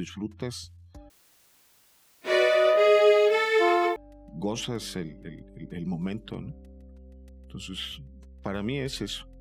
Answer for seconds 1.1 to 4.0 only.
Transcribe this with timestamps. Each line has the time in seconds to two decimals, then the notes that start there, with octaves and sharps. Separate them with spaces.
2.28 F#4 B4 D5 D#5
2.77 G#4
3.31 A4
3.60 F4